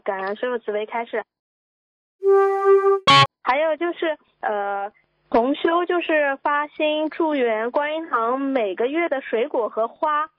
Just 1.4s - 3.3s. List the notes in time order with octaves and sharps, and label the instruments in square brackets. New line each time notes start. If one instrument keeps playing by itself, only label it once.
[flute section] G4
[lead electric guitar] G#4 C#5